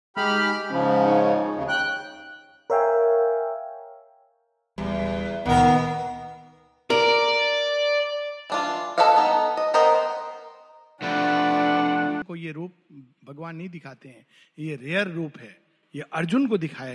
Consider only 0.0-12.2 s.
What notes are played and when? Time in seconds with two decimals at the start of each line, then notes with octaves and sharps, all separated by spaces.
0.17 G#3 D#4 G4 G#4 B5 F6
0.70 G#2 C#3 F3 C#4
1.05 D#4 C#5
1.56 D#2 C#3
1.68 G5 F#6
2.70 A#4 C#5 E5 F5 G5 G#5
4.78 D1 E2 G3
5.46 C#2 A#2 D#3 B3 A#4
6.90 A#4 D5
8.50 E3 D4 F4
8.98 A4 B4 C#5 D#5 F5
9.16 B3 D#4
9.57 D#5
9.74 B3 A#4 C5 D#5 G5
11.02 F3 A3 D4 B4 D5 F#5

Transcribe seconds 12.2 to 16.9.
को ये रूप भगवान नहीं दिखाते हैं। ये रेयर रूप है। ये अर्जुन को दिखाया